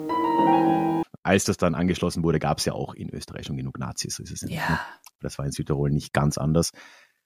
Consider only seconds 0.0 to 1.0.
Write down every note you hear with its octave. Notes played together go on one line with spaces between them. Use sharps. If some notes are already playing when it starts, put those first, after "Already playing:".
Already playing: D#3
E4 B5
A#5
E3 A#5
G5
G#5
E3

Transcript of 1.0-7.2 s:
als das dann angeschlossen wurde, gab es ja auch in Österreich schon genug Nazis. So ist es ja. Ne? Das war in Südtirol nicht ganz anders.